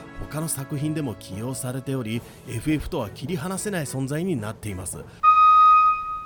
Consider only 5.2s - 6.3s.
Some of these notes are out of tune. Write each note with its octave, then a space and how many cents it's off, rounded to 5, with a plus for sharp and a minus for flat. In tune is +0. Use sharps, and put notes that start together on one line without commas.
D#6 +10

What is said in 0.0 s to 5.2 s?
他の作品でも起用されており FF とは切り離せない存在になっています。